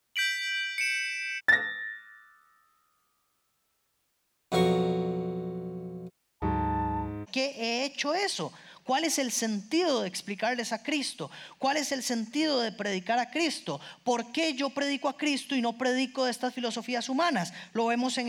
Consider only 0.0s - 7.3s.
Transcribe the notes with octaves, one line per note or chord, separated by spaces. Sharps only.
G6 B6 D7 F#7
C#7 D7 E7
A6 A#6
F2 B2 F#3 A#4 C#6
D2 G#2 F#3 A5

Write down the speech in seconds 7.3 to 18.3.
qué he hecho eso? ¿Cuál es el sentido de explicarles a Cristo? ¿Cuál es el sentido de predicar a Cristo? ¿Por qué yo predico a Cristo y no predico de estas filosofías humanas? Lo vemos en